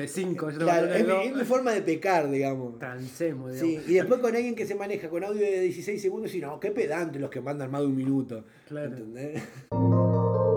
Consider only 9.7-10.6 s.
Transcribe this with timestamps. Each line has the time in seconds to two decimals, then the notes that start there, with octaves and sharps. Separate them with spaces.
9.72 A2 F3 C4 A#4 D5
9.92 C5 D#5
10.13 A#4 D5
10.34 A4 C5